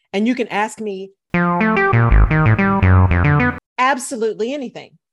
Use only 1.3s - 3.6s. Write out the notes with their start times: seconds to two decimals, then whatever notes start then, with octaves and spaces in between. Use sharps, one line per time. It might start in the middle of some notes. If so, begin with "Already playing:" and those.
1.34 F3
1.61 A3
1.76 G4
1.93 A#2
2.11 G#1
2.31 D#3
2.46 A2
2.59 G3
2.82 F#2
3.11 F2
3.24 D3
3.40 B3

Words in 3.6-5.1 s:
absolutely anything.